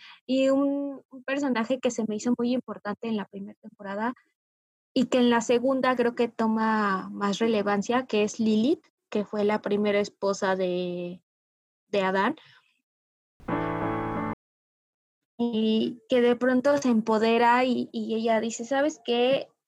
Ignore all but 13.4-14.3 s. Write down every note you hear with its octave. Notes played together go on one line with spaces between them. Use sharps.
A2 E3 A3 D4
A2 E3 A3 D4
A2 E3 A3 D4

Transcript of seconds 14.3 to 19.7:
y que de pronto se empodera y, ella dice, ¿sabes qué?